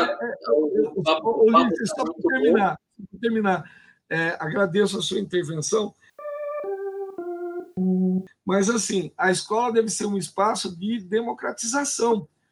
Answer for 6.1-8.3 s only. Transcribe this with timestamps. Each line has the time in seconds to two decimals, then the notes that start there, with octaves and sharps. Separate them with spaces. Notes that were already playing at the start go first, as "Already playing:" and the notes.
6.19 D5
6.64 G4
7.18 F4
7.77 F#3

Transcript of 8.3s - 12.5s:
mas assim, a escola deve ser um espaço de democratização.